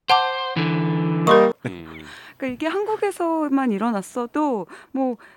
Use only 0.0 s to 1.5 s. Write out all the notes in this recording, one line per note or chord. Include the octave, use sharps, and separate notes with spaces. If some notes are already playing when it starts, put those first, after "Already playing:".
C5 F#5 A5 D6
D3 E3
G3 A#3 A#4 D#5 C6 C#6